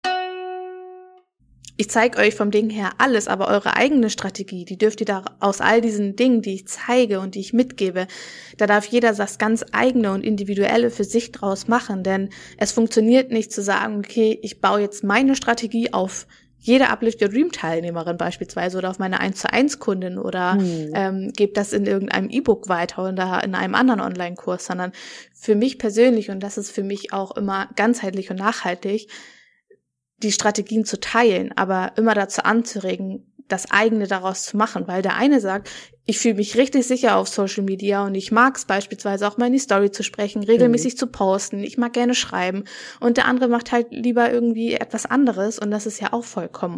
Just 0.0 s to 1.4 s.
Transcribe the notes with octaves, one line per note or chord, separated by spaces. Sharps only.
F#4